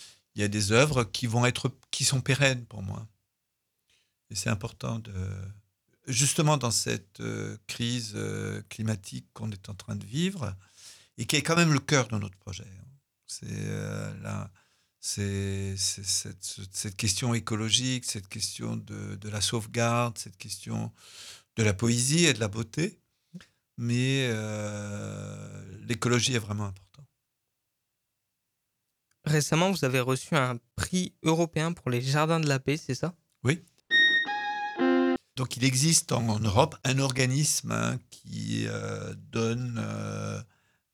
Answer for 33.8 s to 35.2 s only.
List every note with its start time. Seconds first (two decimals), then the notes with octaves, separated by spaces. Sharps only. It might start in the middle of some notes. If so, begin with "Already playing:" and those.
33.91 A#6
34.27 G#5
34.78 C4 F4